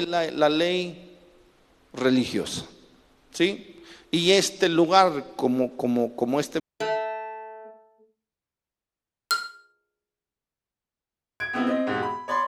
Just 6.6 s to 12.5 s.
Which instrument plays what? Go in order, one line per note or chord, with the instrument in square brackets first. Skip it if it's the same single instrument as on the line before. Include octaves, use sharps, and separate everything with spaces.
[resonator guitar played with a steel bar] A3
[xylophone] F6
[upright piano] G#6 D7
C#2 B3 C4 E4
C4 D#5
E1 G#2 G4
B5
C#5 D5 B5 C6